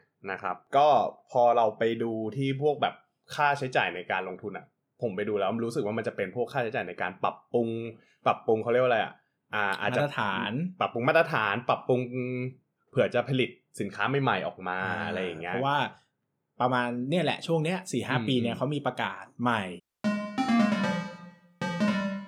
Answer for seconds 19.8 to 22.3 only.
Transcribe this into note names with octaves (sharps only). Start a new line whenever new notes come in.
G#3
C4
A#3
G#3
G3
F3
F3
G#3
G3